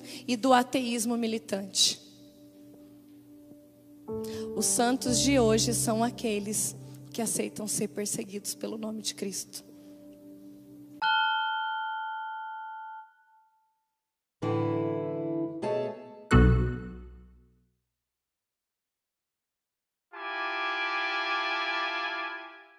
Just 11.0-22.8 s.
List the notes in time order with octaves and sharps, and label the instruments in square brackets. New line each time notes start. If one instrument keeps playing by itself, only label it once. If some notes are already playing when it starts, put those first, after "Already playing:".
[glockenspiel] A5 F6 F#6 G7
[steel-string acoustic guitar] F#2 A2 D3 E3 E4
B2 A3 G#4 C#5 E5 A5
[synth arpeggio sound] B1 B2 B3 F#4 A4 F#6
[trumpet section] E4 F4 G4 G#5 A5 D6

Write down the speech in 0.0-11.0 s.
e do ateísmo militante. Os santos de hoje são aqueles que aceitam ser perseguidos pelo nome de Cristo.